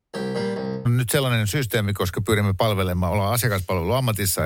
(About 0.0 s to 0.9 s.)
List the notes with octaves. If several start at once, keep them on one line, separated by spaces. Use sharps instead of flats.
C2 G4
A#2 G3
C2